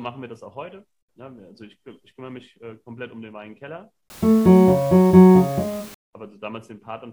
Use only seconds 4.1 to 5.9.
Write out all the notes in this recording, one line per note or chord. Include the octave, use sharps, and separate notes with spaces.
A3
F#3
C#3
F#3
F#3
C#3
G#3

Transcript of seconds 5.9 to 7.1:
habe also damals den Part dann